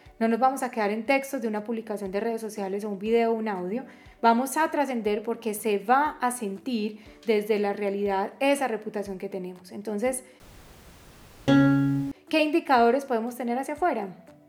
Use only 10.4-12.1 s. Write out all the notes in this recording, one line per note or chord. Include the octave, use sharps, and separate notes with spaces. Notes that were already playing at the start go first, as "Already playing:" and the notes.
C#3 C#4